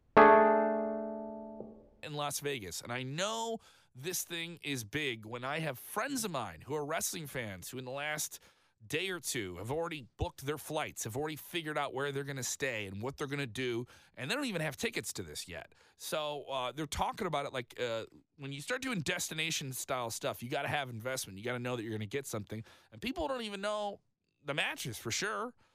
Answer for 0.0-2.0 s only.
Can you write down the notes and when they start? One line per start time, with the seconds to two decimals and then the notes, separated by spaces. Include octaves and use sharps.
0.17 A3 D4 G#4 A4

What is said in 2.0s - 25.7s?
in Las Vegas. And I know this thing is big when I have friends of mine who are wrestling fans who, in the last day or two have already booked their flights, have already figured out where they're going to stay and what they're going to do, and they don't even have tickets to this yet. So uh, they're talking about it like uh, when you start doing destination style stuff, you got to have investment. You got to know that you're going to get something, and people don't even know the matches for sure.